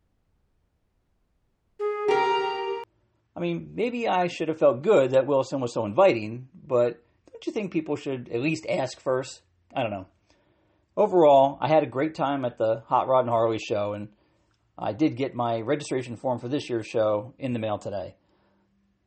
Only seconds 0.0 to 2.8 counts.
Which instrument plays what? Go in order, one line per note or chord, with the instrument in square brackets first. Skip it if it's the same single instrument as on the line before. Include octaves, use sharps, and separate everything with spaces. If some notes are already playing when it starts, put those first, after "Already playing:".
[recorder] G#4
[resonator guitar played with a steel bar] G4 A#4 [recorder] A#5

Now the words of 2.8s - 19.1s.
I mean, maybe I should have felt good that Wilson was so inviting, but don't you think people should at least ask first? I don't know overall, I had a great time at the Hot Rod and Harley show, and I did get my registration form for this year's show in the mail today.